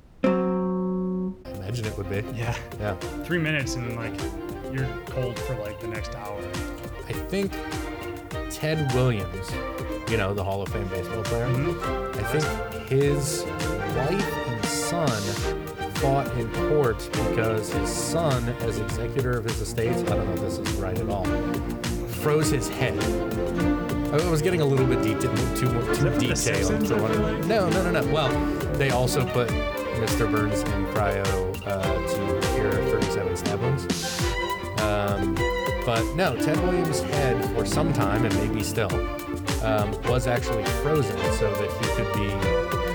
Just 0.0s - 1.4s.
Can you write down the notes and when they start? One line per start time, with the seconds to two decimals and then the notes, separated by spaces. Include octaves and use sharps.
0.24 F#3 C4